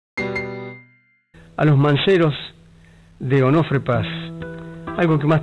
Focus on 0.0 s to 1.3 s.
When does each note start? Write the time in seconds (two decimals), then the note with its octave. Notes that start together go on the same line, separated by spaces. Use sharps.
0.18 B2 G3 B3 C7
0.36 C7